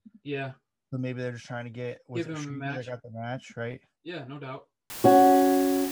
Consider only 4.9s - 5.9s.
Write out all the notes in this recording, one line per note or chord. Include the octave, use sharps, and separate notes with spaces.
C#4 F#4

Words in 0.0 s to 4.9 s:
Yeah. So maybe they're just trying to get, was Give him a match. got the match, right? Yeah, no doubt.